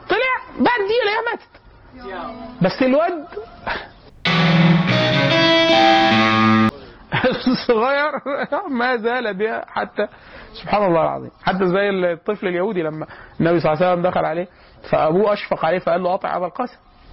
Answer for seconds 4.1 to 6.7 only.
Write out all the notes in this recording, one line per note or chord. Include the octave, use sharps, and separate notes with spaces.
E3 F#3
B1 D#4
C#3
E4
E4 G5
A2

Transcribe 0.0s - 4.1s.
طلع. بعد دي هي ماتت. بس الواد